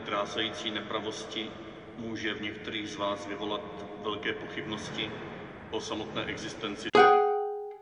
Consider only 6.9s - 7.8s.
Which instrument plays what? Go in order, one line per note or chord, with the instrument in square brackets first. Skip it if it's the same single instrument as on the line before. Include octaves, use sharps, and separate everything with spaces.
[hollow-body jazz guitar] G#4 F#5 G5